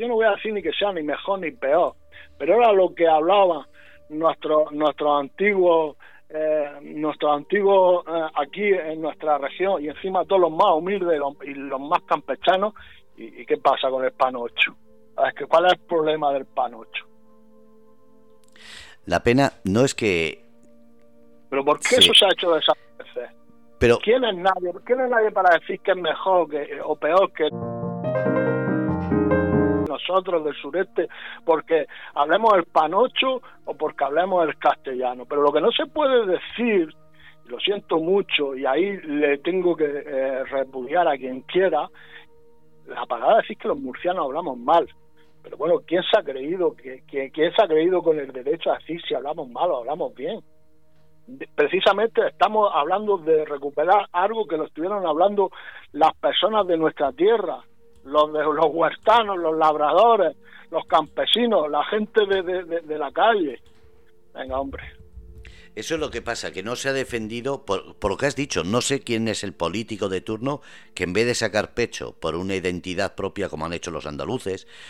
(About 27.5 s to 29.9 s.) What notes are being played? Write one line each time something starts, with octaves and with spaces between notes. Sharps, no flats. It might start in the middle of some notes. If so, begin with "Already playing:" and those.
Already playing: A#2 F3 A#3
A#2
F3 A#3
C3 D#5
C5
G3 C4 D#4 A#4
C5
C3 A#4
G3 C4 D#4
F2
D3 G#3 D#4
F2 C5
D3 G#3 D#4